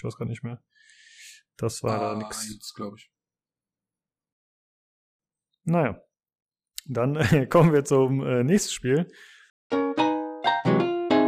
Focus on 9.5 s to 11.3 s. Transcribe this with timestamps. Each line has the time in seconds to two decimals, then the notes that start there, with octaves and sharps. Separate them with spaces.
9.72 C#4 A#4
9.97 D#4 B4 G#5 A#5
10.44 F5 G5 A#5
10.65 C3 E3 F#3 G#3
10.80 F4
11.10 C4 D#4 G#4 E5 G#5